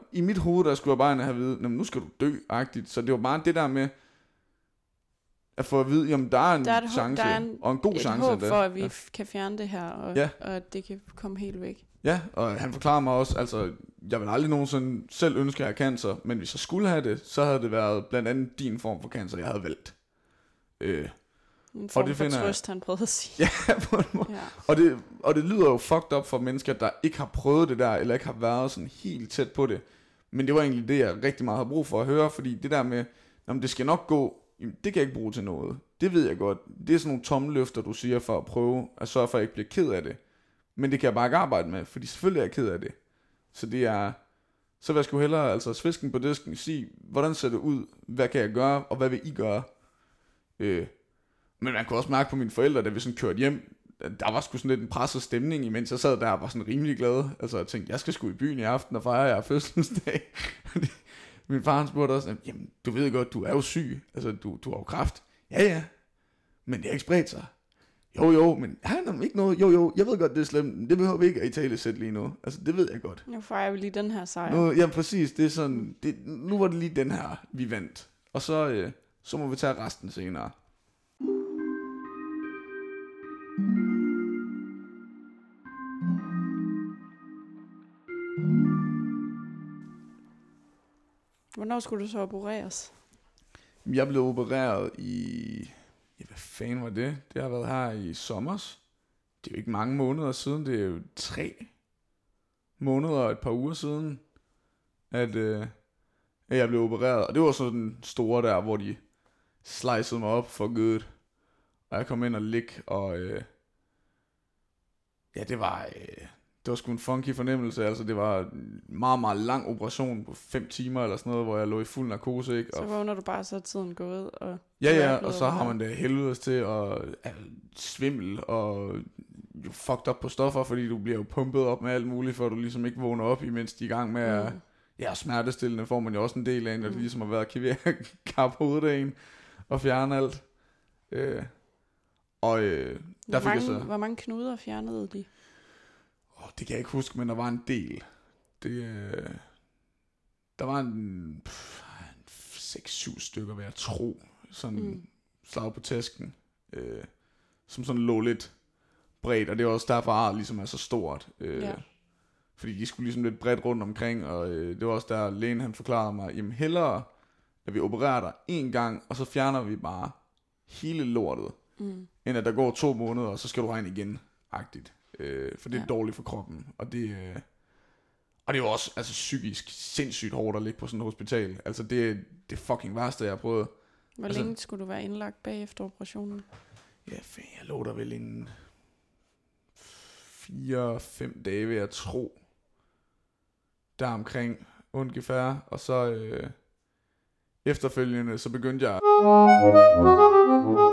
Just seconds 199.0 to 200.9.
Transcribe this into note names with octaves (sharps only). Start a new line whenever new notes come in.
G#4
G#3
F#5
G#2
D#5
F2
F#4
G#4
G4
C4
A2
G#4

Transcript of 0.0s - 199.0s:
i mit hoved, der skulle jeg bare have at vide, "Nå, men nu skal du dø-agtigt. Så det var bare det der med, at få at vide, jamen der er en Der er et chance, der er en- og en god et chance. håb endda. for, at vi Ja. kan fjerne det her, og, Ja. og at det kan komme helt væk. Ja, og han forklarer mig også, altså, jeg vil aldrig nogensinde selv ønske at have cancer, men hvis jeg skulle have det, så havde det været blandt andet din form for cancer, jeg havde valgt. Øh, En form det for finder jeg- trøst, han prøvede at sige. ja, på en måde. Ja. Og det, og det lyder jo fucked up for mennesker, der ikke har prøvet det der, eller ikke har været sådan helt tæt på det. Men det var egentlig det, jeg rigtig meget har brug for at høre, fordi det der med, om det skal nok gå, jamen, det kan jeg ikke bruge til noget. Det ved jeg godt. Det er sådan nogle tomme løfter, du siger for at prøve at sørge for, at jeg ikke bliver ked af det. Men det kan jeg bare ikke arbejde med, fordi selvfølgelig er jeg ked af det. Så det er, så vil jeg sgu hellere, altså svisken på disken, sige, hvordan ser det ud, hvad kan jeg gøre, og hvad vil I gøre? Øh, men man kunne også mærke på mine forældre, da vi sådan kørte hjem, der var sgu sådan lidt en presset stemning, imens jeg sad der og var sådan rimelig glad. Altså jeg tænkte, jeg skal sgu i byen i aften og fejre jer fødselsdag. Min far han spurgte også, jamen du ved godt, du er jo syg. Altså du, du har jo kraft. Ja ja, men det har ikke spredt sig. Jo jo, men han har ikke noget. Jo jo, jeg ved godt, det er slemt. men Det behøver vi ikke at i tale sætte lige nu. Altså det ved jeg godt. Nu fejrer vi lige den her sejr. Nu, ja, præcis. Det er sådan, det, nu var det lige den her, vi vandt. Og så, øh, så må vi tage resten senere. Hvornår skulle du så opereres? Jeg blev opereret i... Ja, hvad fanden var det? Det har været her i sommers. Det er jo ikke mange måneder siden. Det er jo tre måneder og et par uger siden, at, øh, at jeg blev opereret. Og det var sådan den store der, hvor de slicede mig op for good. Og jeg kom ind og lig, og øh, ja, det var, øh, det var sgu en funky fornemmelse. Altså, det var en meget, meget lang operation på 5 timer eller sådan noget, hvor jeg lå i fuld narkose, ikke? Så Og vågner du bare, så er tiden gået, og... Ja, ja, og så har man det helvedes til at uh, svimmel og jo fucked op på stoffer, fordi du bliver jo pumpet op med alt muligt, for du ligesom ikke vågner op, imens de er i gang med at... Mm. Ja, smertestillende får man jo også en del af, når det ligesom har været kivær kap hovedet af en, og fjerne alt. Øh, og øh, der Hvor fik jeg mange, så... hvor mange knuder fjernede de? Oh, det kan jeg ikke huske, men der var en del. Det, øh, der var en, pff, en 6-7 stykker, vil jeg tro. Sådan Mm. mm. slag på tasken. Øh, som sådan lå lidt bredt, og det er også derfor, at ligesom er så stort. Øh, Ja. Fordi de skulle ligesom lidt bredt rundt omkring, og øh, det var også der, lægen han forklarede mig, jamen hellere, at vi opererer dig en gang, og så fjerner vi bare hele lortet, Mm. end at der går to måneder, og så skal du regne igen, agtigt. Øh, for det er Ja. dårligt for kroppen, og det, øh, og det er jo også altså, psykisk sindssygt hårdt at ligge på sådan et hospital. Altså det det fucking værste, jeg har prøvet. Hvor Altså- længe skulle du være indlagt bagefter operationen? Ja, fanden, jeg lå der vel en 4-5 dage, vil jeg tro. Der omkring ungefær. Og så øh, efterfølgende, så begyndte jeg